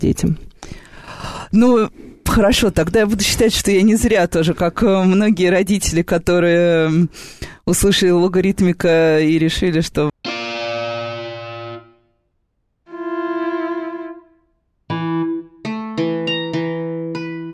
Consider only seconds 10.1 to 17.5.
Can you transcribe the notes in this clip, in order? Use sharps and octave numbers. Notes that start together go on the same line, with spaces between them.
F4 D5
E4 F4
E3
A3
E3
A#5
E3
B4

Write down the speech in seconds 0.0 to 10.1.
детям. Ну, Хорошо, тогда я буду считать, что я не зря тоже, как э, многие родители, которые услышали логаритмика и решили, что,